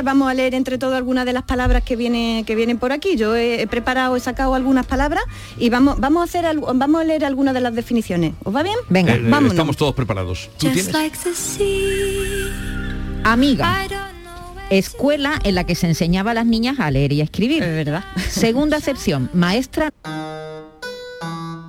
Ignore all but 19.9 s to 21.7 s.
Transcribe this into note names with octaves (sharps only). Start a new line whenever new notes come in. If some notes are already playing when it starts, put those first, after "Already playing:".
D#3
B4
E3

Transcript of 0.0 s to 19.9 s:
Vamos a leer entre todo algunas de las palabras que, que vienen por aquí. Yo he, preparado, he sacado algunas palabras y vamos, vamos, a hacer, algo- vamos a leer algunas de las definiciones. ¿Os va bien? Venga, Eh, eh, vámonos. estamos todos preparados. ¿Tú Just tienes? like the sea. Amiga. Escuela en la que se enseñaba a las niñas a leer y a escribir. verdad. Segunda acepción, maestra